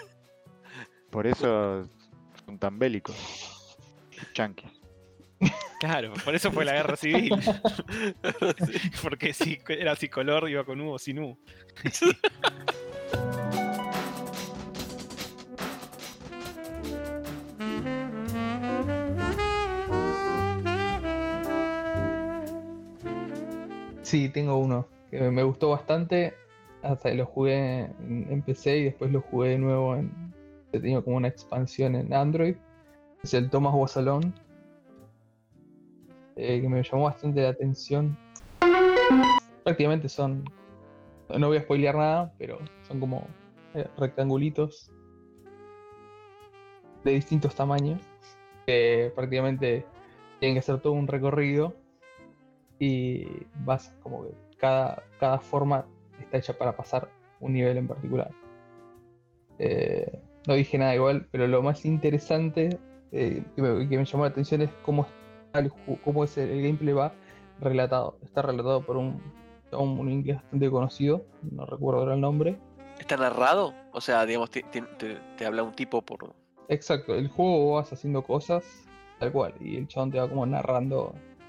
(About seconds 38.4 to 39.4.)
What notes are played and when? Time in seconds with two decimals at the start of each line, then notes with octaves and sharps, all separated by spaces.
38.62 F4
38.73 F#4
38.96 B4
39.10 C4
39.23 B5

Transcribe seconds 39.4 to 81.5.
Prácticamente son. No voy a spoilear nada, pero son como eh, rectangulitos de distintos tamaños. Que prácticamente tienen que hacer todo un recorrido y vas como que cada, cada forma está hecha para pasar un nivel en particular. Eh, no dije nada igual, pero lo más interesante eh, que, me, que me llamó la atención es cómo, está el, cómo es el, el gameplay va relatado. Está relatado por un, un, un inglés bastante conocido, no recuerdo ahora el nombre. ¿Está narrado? O sea, digamos, te, te- te- habla un tipo por. Exacto, el juego vas haciendo cosas tal cual, y el chabón te va como narrando